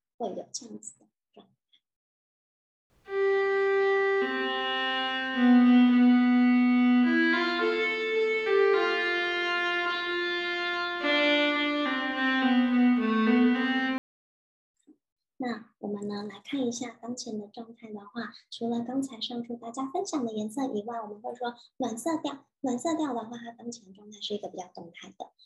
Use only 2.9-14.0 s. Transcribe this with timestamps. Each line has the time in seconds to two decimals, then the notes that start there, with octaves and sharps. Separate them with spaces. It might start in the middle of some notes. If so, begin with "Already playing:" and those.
3.08 G4
4.22 C4
5.35 B3
5.63 B3
5.91 B3
7.05 E4
7.33 F4
7.61 A4
8.17 A4
8.46 G4
8.74 F4
9.87 F4
11.01 D4
11.57 D4
11.85 C4
12.14 C4
12.42 B3
12.70 B3
12.99 A3
13.26 B3
13.55 C4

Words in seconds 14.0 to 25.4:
那我们呢来看一下当前的状态的话，除了刚才上述大家分享的颜色以外，我们会说暖色调。暖色调的话，它当前状态是一个比较动态的，